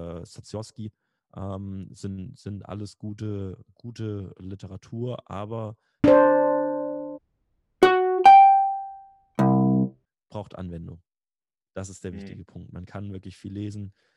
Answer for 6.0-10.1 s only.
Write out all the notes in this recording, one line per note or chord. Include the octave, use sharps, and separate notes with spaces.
D4 C5
F#4
G5
C2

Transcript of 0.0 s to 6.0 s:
äh, Satsyoski ähm, sind, sind alles gute, gute Literatur, aber